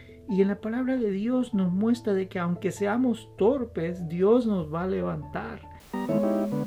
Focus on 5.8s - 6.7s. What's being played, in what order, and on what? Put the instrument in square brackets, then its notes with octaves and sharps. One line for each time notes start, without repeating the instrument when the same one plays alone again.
[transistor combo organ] G3 A#5 [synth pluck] B3
[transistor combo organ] D#3 A3 E4 [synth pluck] G#3 C#5
[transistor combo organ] D#4 E4 G4
D3 B3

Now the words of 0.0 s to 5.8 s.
Y en la palabra de Dios nos muestra de que aunque seamos torpes, Dios nos va a levantar